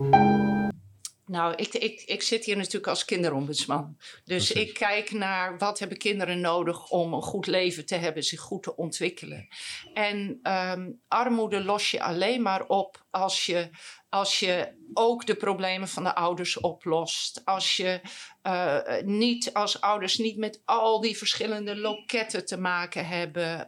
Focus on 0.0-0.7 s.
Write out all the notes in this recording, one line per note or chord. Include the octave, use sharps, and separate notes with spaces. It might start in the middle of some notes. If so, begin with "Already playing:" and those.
Already playing: C#3
G#3 G5